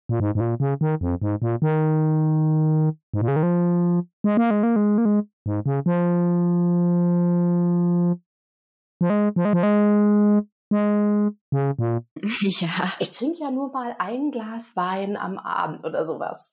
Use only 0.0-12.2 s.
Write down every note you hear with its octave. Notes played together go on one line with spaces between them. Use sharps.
A#2
G#2
G#2
A#2
C#3
D#3
F2
G#2
A#2
D#3
G#2
A#2
C#3
D#3
F3
G#3
A#3
G#3
A#3
G#3
A#3
G#3
G#2
C#3
F3
F3
G#3
F3
G#3
F3
G#3
G#3
C#3
A#2